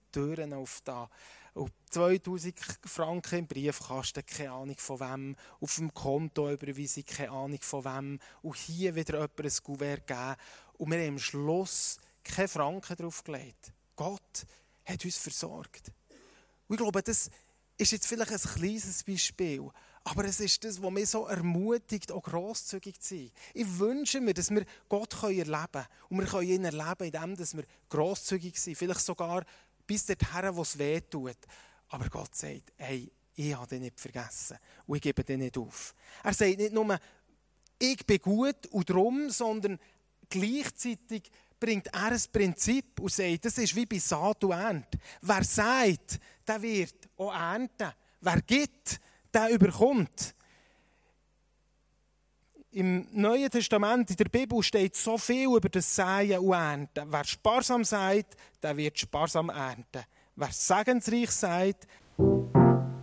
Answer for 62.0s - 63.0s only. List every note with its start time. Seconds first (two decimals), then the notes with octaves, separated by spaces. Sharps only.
62.19 C2 B2 G3
62.55 C3 F3 A#3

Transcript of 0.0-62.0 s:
Türen aufgetan. Und 2000 Franken im Briefkasten, keine Ahnung von wem. Auf dem Konto überweise ich keine Ahnung von wem. Und hier wieder jemand ein Kuvert geben. Und wir haben am Schluss keine Franken draufgelegt. Gott hat uns versorgt. Und ich glaube, das ist jetzt vielleicht ein kleines Beispiel. Aber es ist das, was mich so ermutigt, auch grosszügig zu sein. Ich wünsche mir, dass wir Gott erleben können. Und wir können ihn erleben, indem wir grosszügig sind. Vielleicht sogar bis dorthin, wo es weh tut. Aber Gott sagt, hey, ich habe dich nicht vergessen. Und ich gebe dich nicht auf. Er sagt nicht nur, ich bin gut und drum, sondern gleichzeitig bringt er ein Prinzip und sagt, das ist wie bei Saat und Ernte. Wer sagt, der wird auch ernten. Wer gibt, der überkommt. Im Neuen Testament, in der Bibel, steht so viel über das Säen und Ernten. Wer sparsam sagt, der wird sparsam ernten. Wer segensreich sagt,